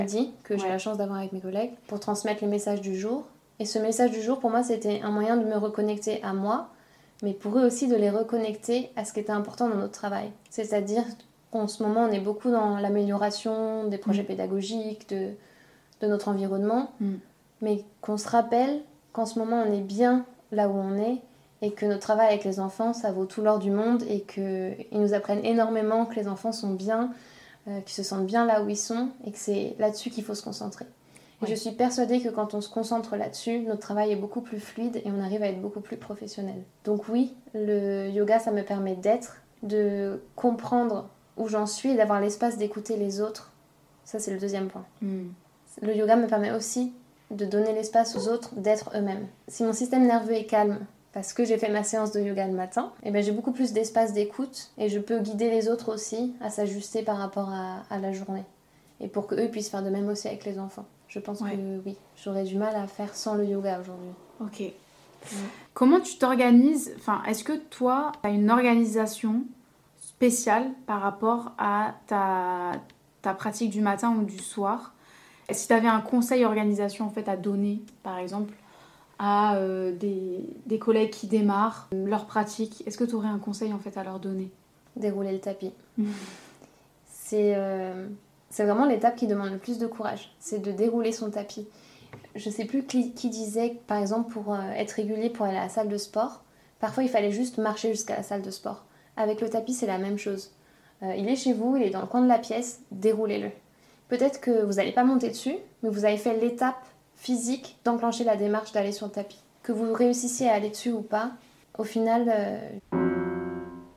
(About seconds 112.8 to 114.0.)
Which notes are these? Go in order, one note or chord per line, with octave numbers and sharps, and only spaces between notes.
F2 F#3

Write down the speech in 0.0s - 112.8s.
midi, que j'ai Ouais. la chance d'avoir avec mes collègues, pour transmettre le message du jour. Et ce message du jour, pour moi, c'était un moyen de me reconnecter à moi, mais pour eux aussi de les reconnecter à ce qui était important dans notre travail. C'est-à-dire qu'en ce moment, on est beaucoup dans l'amélioration des projets Mm. pédagogiques, de, de notre environnement, Mm. mais qu'on se rappelle qu'en ce moment, on est bien là où on est et que notre travail avec les enfants, ça vaut tout l'or du monde et qu'ils nous apprennent énormément que les enfants sont bien, euh, qu'ils se sentent bien là où ils sont et que c'est là-dessus qu'il faut se concentrer. Et je suis persuadée que quand on se concentre là-dessus, notre travail est beaucoup plus fluide et on arrive à être beaucoup plus professionnel. Donc oui, le yoga, ça me permet d'être, de comprendre où j'en suis et d'avoir l'espace d'écouter les autres. Ça, c'est le deuxième point. Mm. Le yoga me permet aussi de donner l'espace aux autres d'être eux-mêmes. Si mon système nerveux est calme, parce que j'ai fait ma séance de yoga le matin, eh ben j'ai beaucoup plus d'espace d'écoute et je peux guider les autres aussi à s'ajuster par rapport à, à la journée. Et pour qu'eux puissent faire de même aussi avec les enfants. Je pense Ouais. que oui, j'aurais du mal à faire sans le yoga aujourd'hui. Ok. Comment tu t'organises Enfin, est-ce que toi, tu as une organisation spéciale par rapport à ta, ta pratique du matin ou du soir Si tu avais un conseil organisation en fait à donner, par exemple, à euh, des, des collègues qui démarrent euh, leur pratique, est-ce que tu aurais un conseil en fait à leur donner? Dérouler le tapis. c'est euh, c'est vraiment l'étape qui demande le plus de courage, c'est de dérouler son tapis. Je sais plus qui, qui disait, par exemple, pour euh, être régulier pour aller à la salle de sport, parfois il fallait juste marcher jusqu'à la salle de sport. Avec le tapis, c'est la même chose. Il est chez vous, il est dans le coin de la pièce, déroulez-le. Peut-être que vous n'allez pas monter dessus, mais vous avez fait l'étape physique d'enclencher la démarche d'aller sur le tapis. Que vous réussissiez à aller dessus ou pas, au final, euh,